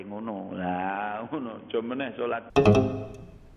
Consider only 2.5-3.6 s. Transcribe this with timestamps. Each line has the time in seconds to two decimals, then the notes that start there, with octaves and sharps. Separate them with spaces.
2.56 C#3
2.66 G#2
2.75 C3